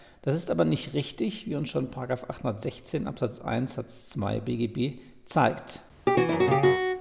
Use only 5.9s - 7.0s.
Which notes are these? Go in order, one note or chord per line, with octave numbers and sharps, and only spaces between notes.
G4
E3 F#4
E4
F#2
F#4
C#3 G4
F#2 F#4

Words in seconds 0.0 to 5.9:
Das ist aber nicht richtig, wie uns schon 816 Absatz 1 Satz 2 BGB zeigt.